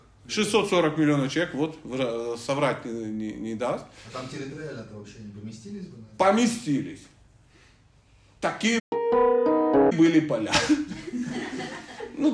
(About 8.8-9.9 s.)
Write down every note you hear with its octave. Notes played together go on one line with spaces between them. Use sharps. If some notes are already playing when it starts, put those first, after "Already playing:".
A#4
B3
D#4
C#3